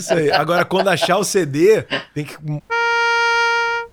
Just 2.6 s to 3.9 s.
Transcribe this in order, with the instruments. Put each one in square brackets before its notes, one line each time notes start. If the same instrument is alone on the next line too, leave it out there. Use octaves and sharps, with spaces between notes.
[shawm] A#4